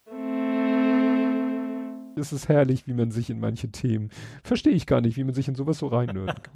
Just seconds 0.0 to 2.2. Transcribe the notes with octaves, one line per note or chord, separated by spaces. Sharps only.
A3 C4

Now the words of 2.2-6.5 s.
Es ist herrlich, wie man sich in manche Themen, verstehe ich gar nicht, wie man sich in sowas so kann.